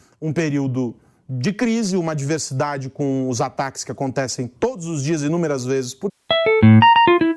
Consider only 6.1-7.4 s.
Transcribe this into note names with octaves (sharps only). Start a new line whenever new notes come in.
E5
A4
A2
A#5
A#5
F4
E4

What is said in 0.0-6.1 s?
um período de crise, uma adversidade com os ataques que acontecem todos os dias, inúmeras vezes por